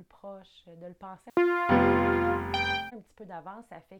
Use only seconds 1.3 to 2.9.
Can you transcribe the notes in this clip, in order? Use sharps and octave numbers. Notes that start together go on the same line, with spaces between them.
F4
F1 G3 B3
G5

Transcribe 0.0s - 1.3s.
proche, de le penser